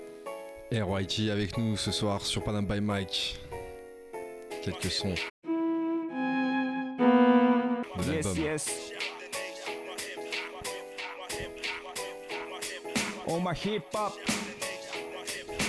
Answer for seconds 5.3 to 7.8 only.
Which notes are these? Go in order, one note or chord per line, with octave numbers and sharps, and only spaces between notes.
E4
C4 G#5
A#3 B3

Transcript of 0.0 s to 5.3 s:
RYT avec nous ce soir sur Panam by Mike. Quelques sons